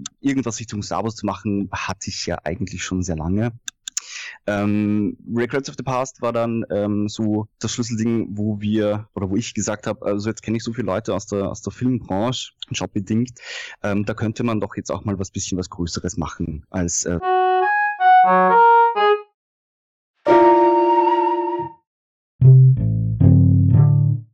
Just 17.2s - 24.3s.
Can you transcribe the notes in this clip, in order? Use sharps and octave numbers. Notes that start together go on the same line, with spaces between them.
F#4
G#5
F#5
F#3
A#4
G#4
E4 F4 D5 A#5
C3
A1
G2 C#3 F3 C4
A2 D3